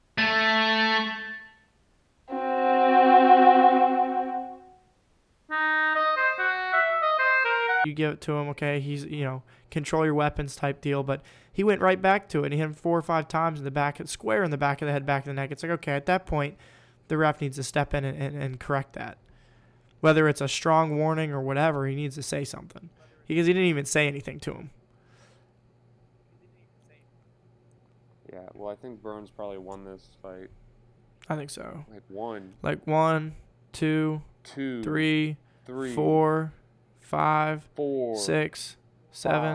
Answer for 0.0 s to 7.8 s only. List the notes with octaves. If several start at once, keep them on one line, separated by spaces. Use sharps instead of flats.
A3 A6
C4 F#4
D#4
D#5
C5
F#4
E5
D#5
C5
A#4
F#5